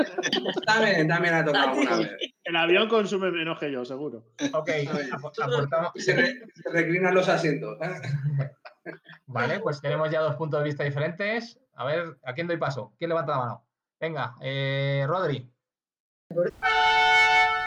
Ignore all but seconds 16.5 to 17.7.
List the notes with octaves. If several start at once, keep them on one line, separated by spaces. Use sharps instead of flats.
A4 F#5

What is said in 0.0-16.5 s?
También, también ha tocado vez. El avión consume menos que yo, seguro. Ok, apo- aportamos- se, re- se reclinan los asientos. Vale, pues tenemos ya dos puntos de vista diferentes. A ver, ¿a quién doy paso? ¿Quién levanta la mano? Venga, eh, Rodri.